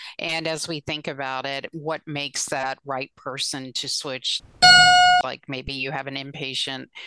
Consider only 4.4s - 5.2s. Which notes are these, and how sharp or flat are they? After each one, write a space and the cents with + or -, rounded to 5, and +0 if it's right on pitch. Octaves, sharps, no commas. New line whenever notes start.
F#5 -40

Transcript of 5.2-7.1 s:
Like maybe you have an inpatient